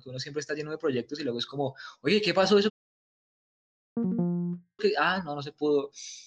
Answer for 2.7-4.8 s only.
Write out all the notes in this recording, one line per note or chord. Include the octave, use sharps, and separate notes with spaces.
A#3
F#3
A#3
F3